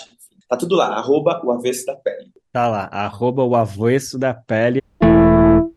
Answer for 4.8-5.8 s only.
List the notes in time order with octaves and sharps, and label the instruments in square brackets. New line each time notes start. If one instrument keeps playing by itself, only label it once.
[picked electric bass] E1 E3 A3 [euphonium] E4